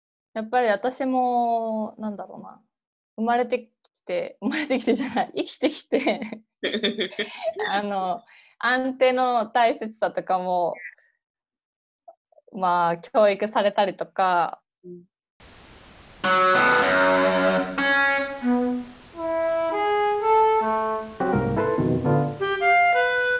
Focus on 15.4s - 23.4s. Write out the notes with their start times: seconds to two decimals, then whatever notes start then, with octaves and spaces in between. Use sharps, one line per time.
16.24 F#3
16.55 A2 B3
16.82 F#2
17.78 C#4
18.42 B3
19.16 E4
19.72 G#4
20.22 A4
20.61 A3
21.20 F#3 C4 F#4 G4
21.33 C2 G#2 A#3 A#4
21.57 E4 A4 B4 A5 C6
21.78 F2 B2 D#3
22.04 A2 D3 B3 D4 F4
22.40 G4
22.61 F5
22.94 B4